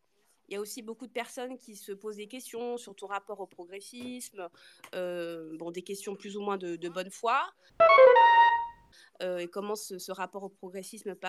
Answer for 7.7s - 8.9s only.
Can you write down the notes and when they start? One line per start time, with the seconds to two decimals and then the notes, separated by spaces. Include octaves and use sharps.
7.80 E5
7.89 C#6
7.98 C5
8.07 B4
8.16 A#5